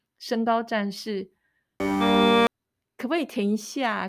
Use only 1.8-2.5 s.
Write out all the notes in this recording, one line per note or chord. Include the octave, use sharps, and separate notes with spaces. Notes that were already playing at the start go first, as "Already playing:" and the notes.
Already playing: G2 G3
A#3